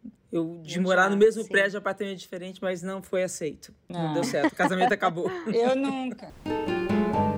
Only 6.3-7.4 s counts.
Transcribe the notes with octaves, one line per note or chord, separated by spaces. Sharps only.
D#4 G#4 A4
F#3 F4 G4
F#3 G#3 A3 E4 F4 G#4
G2 D3 G#3 D#4 A5